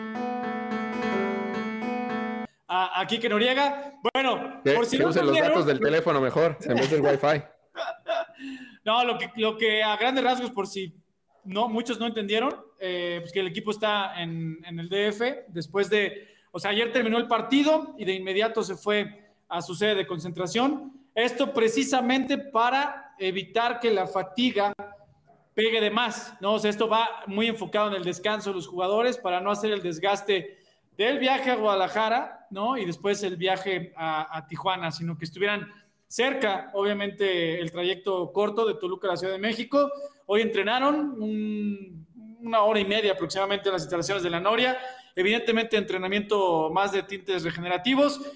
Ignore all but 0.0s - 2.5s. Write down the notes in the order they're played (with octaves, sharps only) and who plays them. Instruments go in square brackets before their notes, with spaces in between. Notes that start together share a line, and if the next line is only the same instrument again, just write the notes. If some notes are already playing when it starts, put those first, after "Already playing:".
Already playing: [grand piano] A3
B3
A3
A3
B3
A3
G3
A3
B3
A3